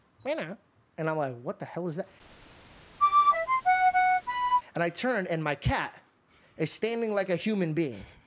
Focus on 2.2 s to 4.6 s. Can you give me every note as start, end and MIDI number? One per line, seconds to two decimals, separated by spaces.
3.01 3.32 86
3.34 3.43 76
3.46 3.58 84
3.65 3.88 78
3.92 4.18 78
4.27 4.55 83